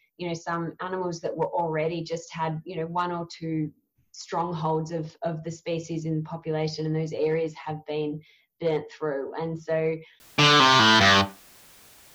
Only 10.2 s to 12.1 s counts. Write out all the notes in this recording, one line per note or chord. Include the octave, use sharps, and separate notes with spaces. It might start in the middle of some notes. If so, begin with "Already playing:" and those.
D3
C3
A2
G2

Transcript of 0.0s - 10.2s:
you know some animals that were already just had you know one or two strongholds of of the species in the population, and those areas have been burnt through. And so